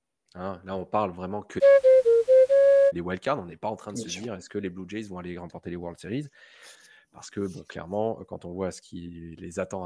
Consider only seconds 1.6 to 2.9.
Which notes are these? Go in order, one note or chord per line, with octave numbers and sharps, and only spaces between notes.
C#5
C5
A#4
C5
C#5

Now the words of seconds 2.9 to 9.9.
des wildcards. On n'est pas en train de se dire est-ce que les Blue Jays vont aller remporter les World Series? Parce que, bon, clairement, quand on voit ce qui les attend